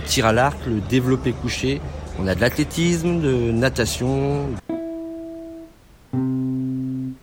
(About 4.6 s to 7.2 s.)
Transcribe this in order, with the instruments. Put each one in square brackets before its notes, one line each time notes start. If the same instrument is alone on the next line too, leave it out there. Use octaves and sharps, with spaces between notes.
[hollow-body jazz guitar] E4
C3